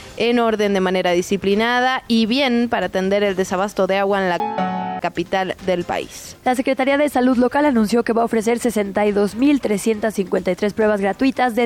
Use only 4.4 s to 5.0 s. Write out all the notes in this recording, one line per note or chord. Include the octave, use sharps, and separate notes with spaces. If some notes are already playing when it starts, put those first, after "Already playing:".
Already playing: A3 F#4 G#5 A5
F#3 F#5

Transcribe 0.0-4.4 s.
en orden de manera disciplinada y bien para atender el desabasto de agua en la